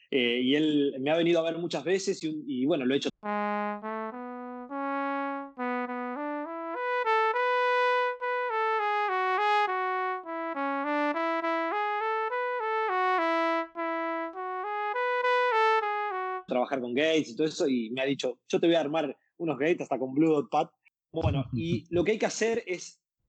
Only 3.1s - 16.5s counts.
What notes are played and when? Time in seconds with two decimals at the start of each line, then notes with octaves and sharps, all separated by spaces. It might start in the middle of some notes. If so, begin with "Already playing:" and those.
3.25 G#3
3.83 A3
4.12 B3
4.71 C#4
5.58 B3
5.88 B3
6.16 D4
6.46 E4
6.75 B4
7.05 A4
7.34 B4
8.21 B4
8.50 A4
8.80 G#4
9.09 F#4
9.38 G#4
9.68 F#4
10.26 E4
10.55 C#4
10.84 D4
11.14 E4
11.43 E4
11.72 G#4
12.01 A4
12.31 B4
12.60 A4
12.89 F#4
13.19 E4
13.77 E4
14.36 F#4
14.64 G#4
14.94 B4
15.23 B4
15.52 A4
15.82 G#4
16.11 F#4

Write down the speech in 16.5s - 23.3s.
trabajar con Gates y todo eso y me ha dicho, yo te voy a armar unos Gates hasta con Blue Dot Pad. Bueno, y lo que hay que hacer es,